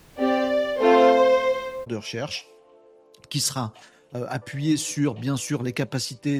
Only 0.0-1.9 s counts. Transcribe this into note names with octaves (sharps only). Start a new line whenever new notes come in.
C4 G4 D5
A3 C4 F4 A4 C5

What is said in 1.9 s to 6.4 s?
de recherche qui sera euh, appuyé sur bien sûr les capacités